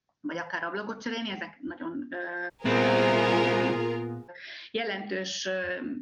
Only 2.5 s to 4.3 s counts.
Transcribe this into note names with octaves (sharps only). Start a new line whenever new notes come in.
C2 A#2 B3 C4 F4 G#4 A#4